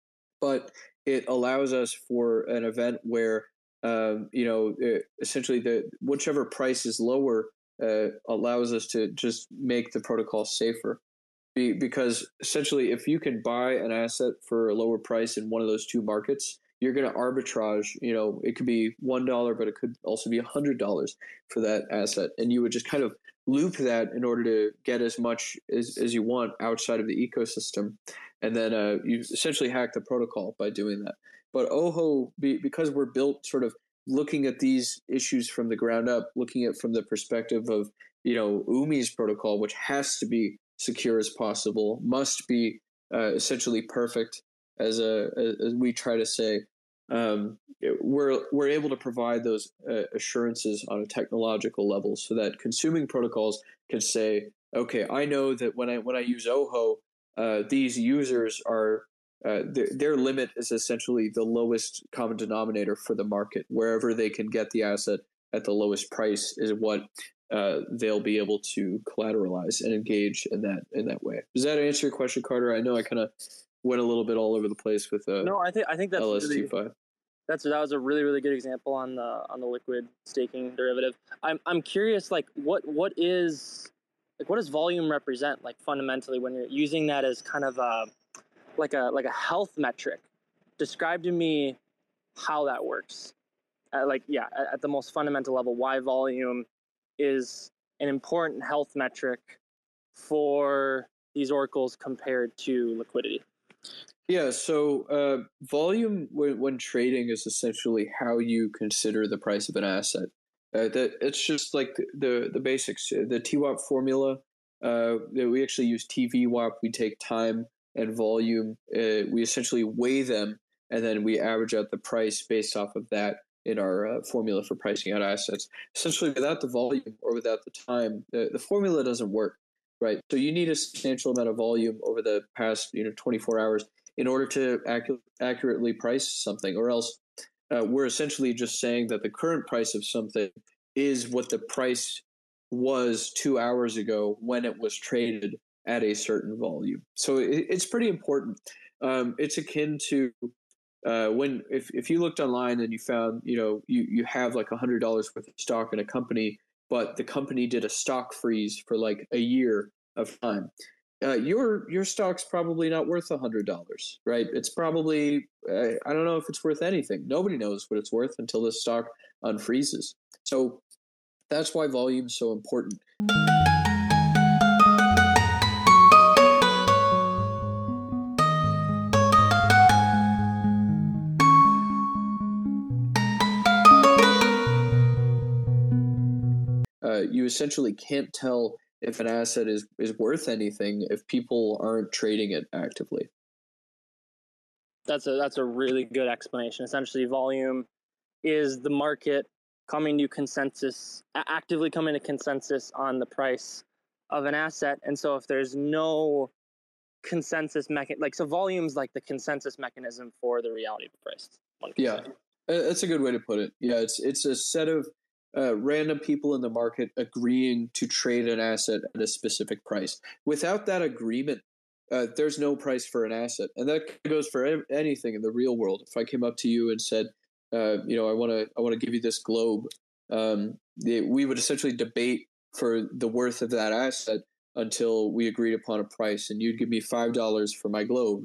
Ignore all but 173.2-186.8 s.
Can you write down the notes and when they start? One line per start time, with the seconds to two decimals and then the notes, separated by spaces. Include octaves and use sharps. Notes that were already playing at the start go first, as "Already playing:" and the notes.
Already playing: G#3
173.29 F5
173.35 D#3
173.47 F#5
173.60 F2
173.66 G#5
173.85 G#3 A#5
174.10 D#3 G#5
174.35 G#3 F#5
174.61 G#3 F5
174.79 D#5
174.86 G#3
174.98 F#5
175.11 F2
175.17 F#5
175.36 G#2 A#5
175.62 G#2 B5
175.86 F#3 C#6
176.12 F#3 D#5
176.37 B3 C#5
176.61 F#3 B4
176.87 G#2 C#5
177.12 F#3
177.38 G#2
177.62 G#2
177.88 B3
178.12 B3
178.38 D#3 D#5
178.64 G#2
178.89 G#3
179.13 G#2 C#5
179.32 D#5
179.38 G#2
179.51 F5
179.63 G#2
179.70 F#5
179.89 G#2 G#5
180.13 G#3
180.38 G#2
180.64 G#3
180.89 D#3
181.14 D#3
181.39 C#4 C#6
181.65 G#3
181.90 C#4
182.15 G#3
182.40 G#3
182.65 C#4
182.90 B2
183.16 G#3 A#5
183.40 G#3 B5
183.65 G#3 F5
183.85 D#5
183.91 C#4
184.03 C#5
184.16 G#3 A#4
184.22 B4
184.41 B3 A#4
184.66 B2
184.92 B2
185.17 B2
185.42 B2
185.67 B2
185.92 B3
186.17 B2
186.43 B2
186.68 B2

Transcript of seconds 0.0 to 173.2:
but it allows us for an event where um, you know essentially the whichever price is lower uh, allows us to just make the protocol safer. Be, because essentially, if you can buy an asset for a lower price in one of those two markets, you're going to arbitrage. You know, it could be one dollar, but it could also be a hundred dollars for that asset, and you would just kind of loop that in order to get as much as, as you want outside of the ecosystem, and then uh, you essentially hack the protocol by doing that. But Ojo, be, because we're built sort of looking at these issues from the ground up, looking at from the perspective of you know Umee's protocol, which has to be secure as possible, must be uh, essentially perfect, as a as we try to say. Um, we're we're able to provide those uh, assurances on a technological level, so that consuming protocols can say, okay, I know that when I when I use Ojo, uh, these users are uh, their, their limit is essentially the lowest common denominator for the market. Wherever they can get the asset at the lowest price is what uh, they'll be able to collateralize and engage in that in that way. Does that answer your question, Carter? I know I kind of went a little bit all over the place with uh, no. I think I think that's LST really, that's that was a really really good example on the on the liquid staking derivative. I'm I'm curious, like what what is like what does volume represent like fundamentally when you're using that as kind of a like a like a health metric. Describe to me how that works. Like yeah, at, at the most fundamental level, why volume is an important health metric for these oracles compared to liquidity. Yeah, so uh, volume when, when, trading is essentially how you consider the price of an asset. Uh, that it's just like the the basics. The TWAP formula. Uh, we actually use TVWAP. We take time and volume. Uh, we essentially weigh them and then we average out the price based off of that in our uh, formula for pricing out assets. Essentially, without the volume or without the time, the, the formula doesn't work, right? So you need a substantial amount of volume over the past you know 24 hours in order to accu- accurately price something, or else uh, we're essentially just saying that the current price of something is what the price was two hours ago when it was traded at a certain volume. So it, it's pretty important. Um, it's akin to uh, when if, if you looked online and you found you know you, you have like a hundred dollars worth of stock in a company, but the company did a stock freeze for like a year of time. Uh, your your stock's probably not worth a hundred dollars, right? It's probably uh, I don't know if it's worth anything. Nobody knows what it's worth until the stock unfreezes. So that's why volume is so important.